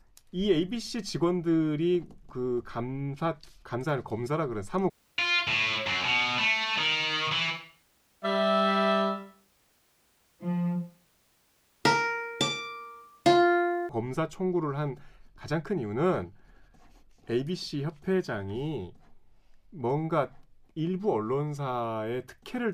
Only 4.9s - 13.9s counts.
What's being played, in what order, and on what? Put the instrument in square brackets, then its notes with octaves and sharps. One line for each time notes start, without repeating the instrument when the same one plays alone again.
[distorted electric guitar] F4
A2
F#2
B2
A3
D#3
E3
[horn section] G3 E5
[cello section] F3
[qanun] A#4
D6
F4